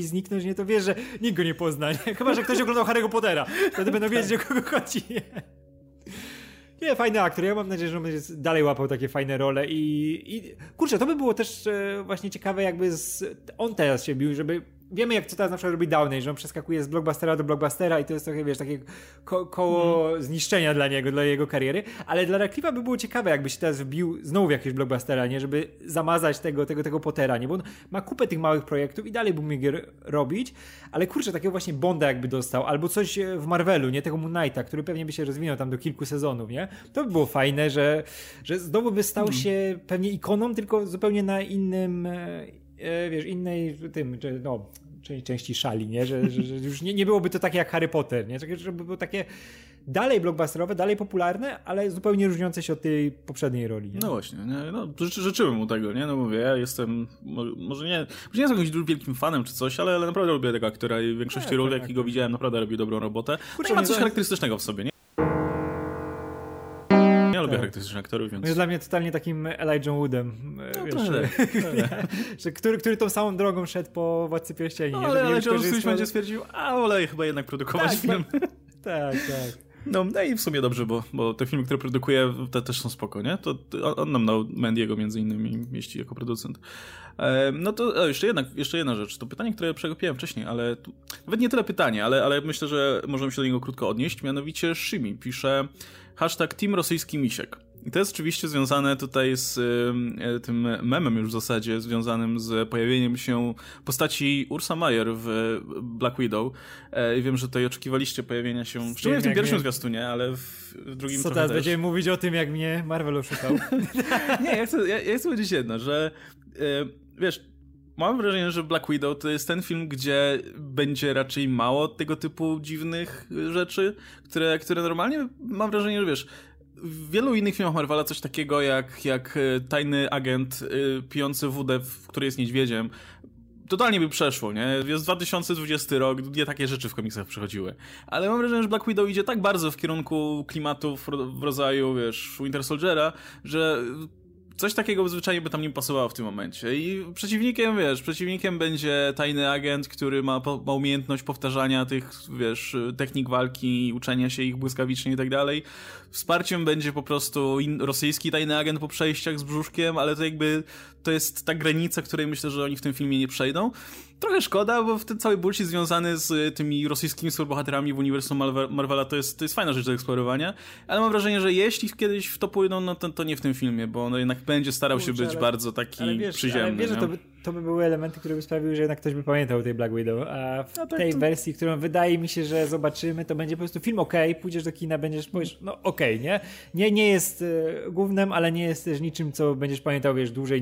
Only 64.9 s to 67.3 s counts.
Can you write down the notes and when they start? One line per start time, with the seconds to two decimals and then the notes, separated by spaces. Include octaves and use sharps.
65.18 F1 D#2
66.90 G3 C4 D#4 G5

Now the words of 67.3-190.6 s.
Ja lubię tak. charakterystycznych aktorów, więc... Jest dla mnie totalnie takim Elijah Woodem, no, wiesz, że, że, który, który tą samą drogą szedł po Władcy Pierścieni. No, ale Elijah Wood będzie stwierdził, a wolę chyba jednak produkować tak, film. Tak, tak. No, no i w sumie dobrze, bo, bo te filmy, które produkuje, te też są spoko, nie? To, to on nam dał Mendiego między innymi mieści jako producent. E, no to o, jeszcze, jedna, jeszcze jedna rzecz. To pytanie, które przegapiłem wcześniej, ale tu, nawet nie tyle pytanie, ale, ale myślę, że możemy się do niego krótko odnieść. Mianowicie Shimi pisze hashtag Team Rosyjski Misiek. I to jest oczywiście związane tutaj z y, tym memem już w zasadzie, związanym z pojawieniem się postaci Ursa Mayer w Black Widow. E, I wiem, że tutaj oczekiwaliście pojawienia się, szczególnie w tym pierwszym mnie... zwiastunie, ale w drugim Co teraz, też. będziemy mówić o tym, jak mnie Marvel oszukał? Nie, ja chcę, ja, ja chcę powiedzieć jedno, że y, wiesz, Mam wrażenie, że Black Widow to jest ten film, gdzie będzie raczej mało tego typu dziwnych rzeczy, które, które normalnie mam wrażenie, że wiesz, w wielu innych filmach Marvela coś takiego jak, jak e, tajny agent y, pijący wódę, który jest niedźwiedziem, totalnie by przeszło, nie? Jest 2020 rok, nie takie rzeczy w komiksach przychodziły. Ale mam wrażenie, że Black Widow idzie tak bardzo w kierunku klimatów w rodzaju, wiesz, Winter Soldiera, że coś takiego zwyczajnie by tam nie pasowało w tym momencie. I przeciwnikiem, wiesz, przeciwnikiem będzie tajny agent, który ma, ma umiejętność powtarzania tych, wiesz, technik walki, uczenia się ich błyskawicznie i tak dalej. Wsparciem będzie po prostu rosyjski tajny agent po przejściach z brzuszkiem, ale to jakby, to jest ta granica, której myślę, że oni w tym filmie nie przejdą. Trochę szkoda, bo w ten cały bullshit związany z tymi rosyjskimi superbohaterami w uniwersum Marvela to jest, to jest fajna rzecz do eksplorowania, ale mam wrażenie, że jeśli kiedyś w to pójdą, no to, to nie w tym filmie, bo on jednak będzie starał Kurczę, się być ale, bardzo taki ale wiesz, przyziemny. Ale wiesz, to by, były elementy, które by sprawiły, że jednak ktoś by pamiętał tej Black Widow, a w no tak, tej to... wersji, którą wydaje mi się, że zobaczymy, to będzie po prostu film ok, pójdziesz do kina, będziesz, powiesz, no ok, nie? Nie, nie jest y, głównym, ale nie jest też niczym, co będziesz pamiętał, wiesz, dłużej